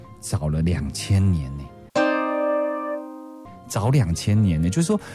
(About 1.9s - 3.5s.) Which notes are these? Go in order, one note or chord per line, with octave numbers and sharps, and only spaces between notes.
C4 D#4 C5 D5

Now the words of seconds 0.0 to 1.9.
早了两千年呢。